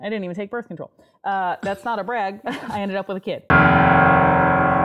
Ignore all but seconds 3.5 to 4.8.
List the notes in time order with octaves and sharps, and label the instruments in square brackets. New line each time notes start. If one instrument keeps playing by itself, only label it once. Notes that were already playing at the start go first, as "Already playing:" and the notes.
Already playing: [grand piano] F1 D#2 D#3 F6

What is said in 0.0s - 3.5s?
I didn't even take birth control. Uh, that's not a brag. I ended up with a kid.